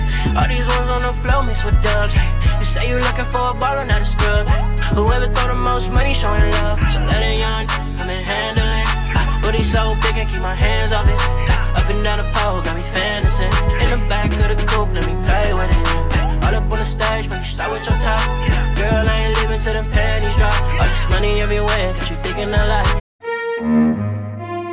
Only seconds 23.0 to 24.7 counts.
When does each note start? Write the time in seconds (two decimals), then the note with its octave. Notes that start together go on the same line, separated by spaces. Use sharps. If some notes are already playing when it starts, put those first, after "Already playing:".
23.24 A#4
23.62 D#2
23.95 G#2
24.41 F4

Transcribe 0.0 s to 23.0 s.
All these ones on the floor mixed with dubs. Ay. Say you looking for a baller, not a scrub. Whoever throw the most money showing love. So let it young come and handle it. Booty so big, I keep my hands off it. Up and down the pole, got me fantasy. In the back of the coupe, let me play with it. All up on the stage, but you start with your top. Girl, I ain't leaving till them panties drop. All this money everywhere, cause you thinking a lot.